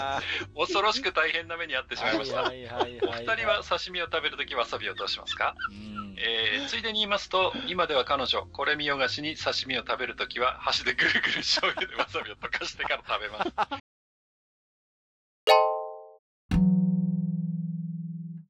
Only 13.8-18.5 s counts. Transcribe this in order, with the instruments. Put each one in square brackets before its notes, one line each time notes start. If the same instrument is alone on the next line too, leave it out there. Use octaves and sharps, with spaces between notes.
[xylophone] A4 C5 D#5 G5 A5 C6
[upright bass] E3 F#3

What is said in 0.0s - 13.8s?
恐ろしく大変な目に遭ってしまいました。お二人は刺身を食べるときわさびをどうしますか、えー、ついでに言いますと、今では彼女、これ見よがしに刺身を食べるときは箸でぐるぐる醤油でわさびを溶かしてから食べます。